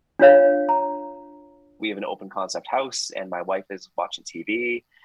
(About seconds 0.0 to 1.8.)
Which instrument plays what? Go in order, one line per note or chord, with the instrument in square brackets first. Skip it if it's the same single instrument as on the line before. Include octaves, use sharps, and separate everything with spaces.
[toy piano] D4 F4 C#5 F5
A#5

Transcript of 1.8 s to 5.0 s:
we have an open concept house, and my wife is watching TV,